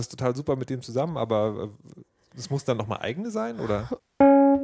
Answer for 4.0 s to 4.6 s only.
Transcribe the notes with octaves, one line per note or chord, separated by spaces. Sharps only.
C#4